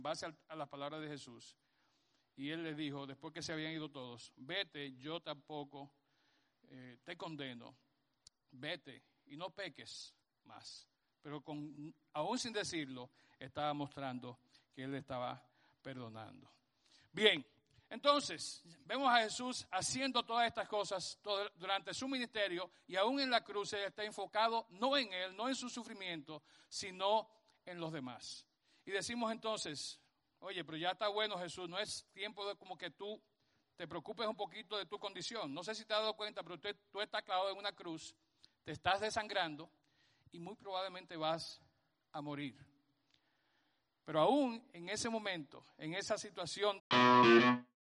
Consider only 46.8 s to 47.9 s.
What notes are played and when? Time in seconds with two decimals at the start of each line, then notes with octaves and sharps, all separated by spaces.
46.92 B2
47.24 A#2
47.40 B2